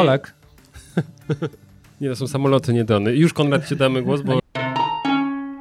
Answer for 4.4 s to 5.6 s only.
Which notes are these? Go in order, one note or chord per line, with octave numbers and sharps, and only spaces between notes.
C3
A#5
C#4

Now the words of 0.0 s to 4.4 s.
Olek. Nie, to są samoloty, nie drony. Już Konrad ci damy głos, No bo...